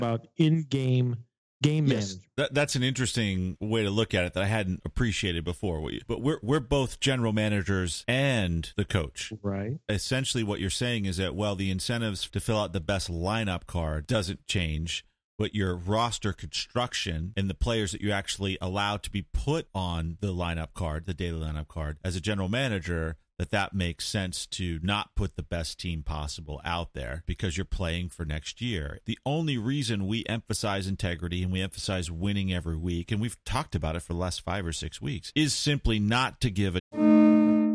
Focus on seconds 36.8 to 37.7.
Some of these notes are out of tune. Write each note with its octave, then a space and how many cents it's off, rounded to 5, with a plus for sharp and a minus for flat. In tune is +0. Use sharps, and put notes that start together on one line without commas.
A3 +0 D#4 -25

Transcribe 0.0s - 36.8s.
about in-game game Yes. management. That, that's an interesting way to look at it that I hadn't appreciated before. We- But we're we're both general managers and the coach. Right. Essentially, what you're saying is that well, the incentives to fill out the best lineup card doesn't change, but your roster construction and the players that you actually allow to be put on the lineup card, the daily lineup card, as a general manager. That that makes sense to not put the best team possible out there because you're playing for next year. The only reason we emphasize integrity and we emphasize winning every week, and we've talked about it for the last five or six weeks, is simply not to give a